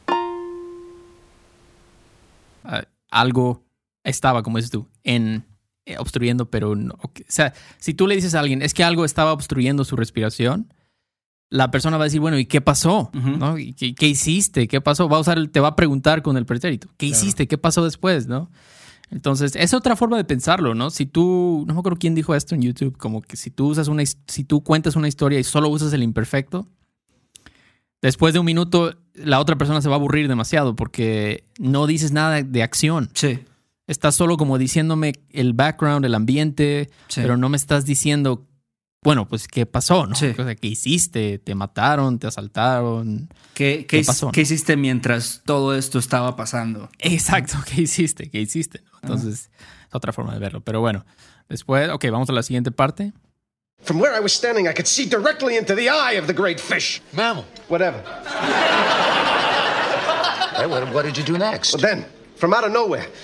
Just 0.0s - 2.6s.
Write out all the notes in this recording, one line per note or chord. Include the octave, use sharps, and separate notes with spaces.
F4 A#5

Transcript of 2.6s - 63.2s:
Ah, algo estaba, como dices tú, en eh, obstruyendo, pero no. O sea, si tú le dices a alguien, es que algo estaba obstruyendo su respiración, la persona va a decir, bueno, ¿y qué pasó? Ujú. ¿No? ¿Y qué, qué hiciste? ¿Qué pasó? Va a usar, el- te va a preguntar con el pretérito. ¿Qué Claro. hiciste? ¿Qué pasó después? ¿No? Entonces, es otra forma de pensarlo, ¿no? Si tú, no me acuerdo quién dijo esto en YouTube, como que si tú usas una, si tú cuentas una historia y solo usas el imperfecto, después de un minuto la otra persona se va a aburrir demasiado porque no dices nada de, acción. Sí. Estás solo como diciéndome el background, el ambiente, Sí. pero no me estás diciendo, bueno, pues qué pasó, ¿no? Sí. O sea, ¿Qué hiciste? ¿Te mataron? ¿Te asaltaron? ¿Qué, qué, ¿Qué his- pasó, no? qué hiciste mientras todo esto estaba pasando? Exacto, ¿qué hiciste? ¿Qué hiciste? ¿no? Entonces, es otra forma de verlo. Pero bueno, después, ok, vamos a la siguiente parte. From where I was standing, I could see directly into the eye of the great fish. Mammal. Whatever. Hey, what, what did you do next? Well, then, from out of nowhere,